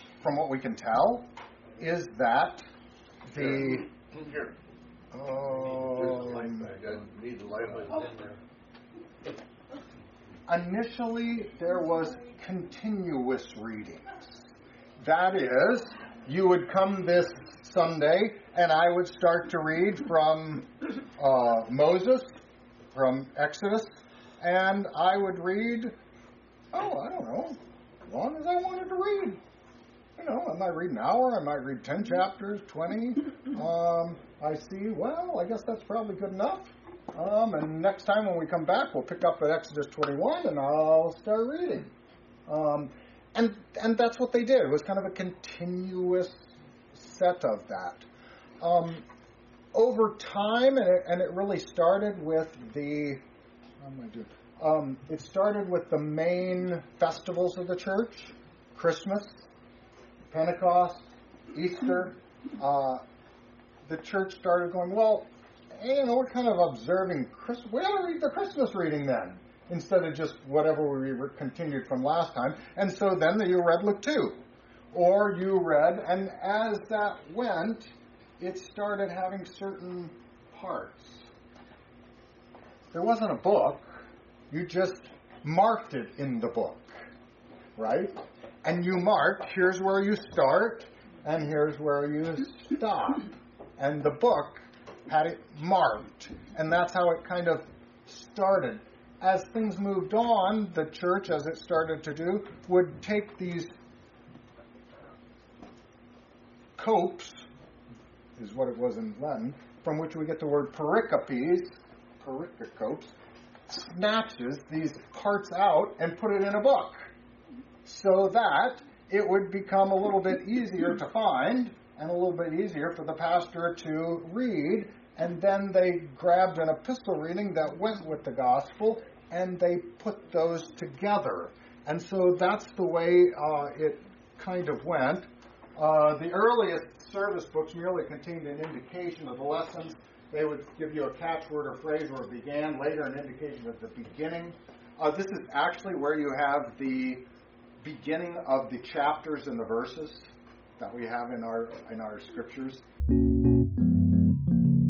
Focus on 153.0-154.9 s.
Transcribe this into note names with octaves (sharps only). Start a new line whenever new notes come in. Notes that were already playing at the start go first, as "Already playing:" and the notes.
Already playing: C#2
B2 A#3 C#4 F#4
C#2
B2 A#3 C#4 F#4
F#2
F3 G#3 B3
F#2
F3 G#3 B3
C#3
F3 A#3
C#3